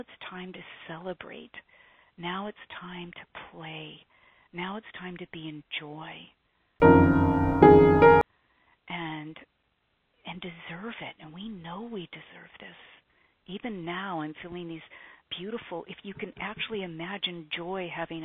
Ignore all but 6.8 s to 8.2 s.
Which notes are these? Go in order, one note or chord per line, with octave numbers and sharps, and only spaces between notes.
F#1 F2 D#3 A#4
F#1 F2 D#3 G#4
A#4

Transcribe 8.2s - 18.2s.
and and deserve it. And we know we deserve this. Even now I'm feeling these beautiful if you can actually imagine joy having